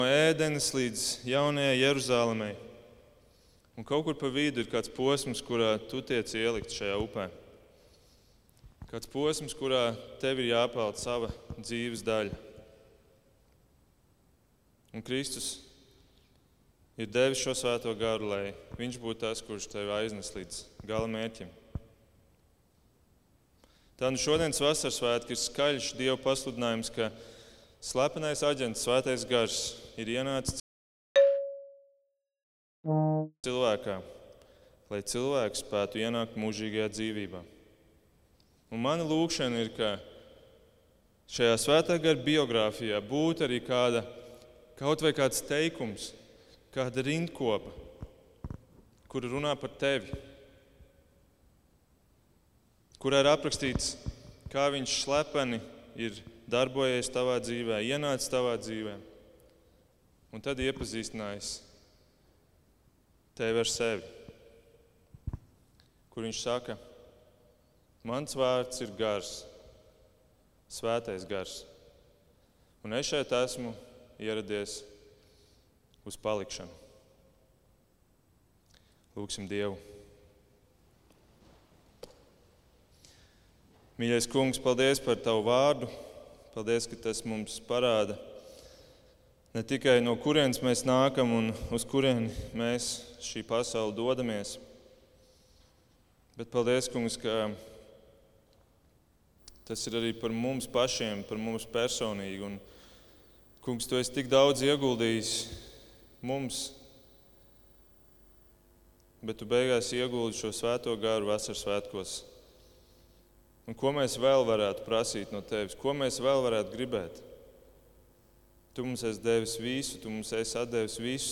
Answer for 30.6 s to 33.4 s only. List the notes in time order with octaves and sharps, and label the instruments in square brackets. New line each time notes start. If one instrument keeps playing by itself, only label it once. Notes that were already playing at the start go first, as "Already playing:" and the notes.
[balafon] C#5
[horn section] D#3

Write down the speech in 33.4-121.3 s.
cilvēkā, lai cilvēks spētu ienākt mūžīgajā dzīvībā. Un mana lūkšana ir, ka šajā svētā gara biogrāfijā būtu arī kāda, kaut vai kāds teikums, kāda rindkopa, kur runā par tevi, kurā ir aprakstīts, kā viņš slepeni ir darbojies tavā dzīvē, ienācis tavā dzīvē, un tad iepazīstinājis tevi ar sevi. Kur viņš saka, mans vārds ir gars, svētais gars, un es šeit esmu ieradies uz palikšanu. Lūksim Dievu! Mīļais kungs, paldies par tavu vārdu! Paldies, ka tas mums parāda ne tikai no kurienes mēs nākam un uz kurieni mēs šī pasauli dodamies, bet paldies, kungs, ka tas ir arī par mums pašiem, par mums personīgi. Un, kungs, tu esi tik daudz ieguldījis mums, bet tu beigās ieguldi šo svēto garu vasaras svētkos. Un ko mēs vēl varētu prasīt no tevis? Ko mēs vēl varētu gribēt? Tu mums esi devis visu, tu mums esi devis visu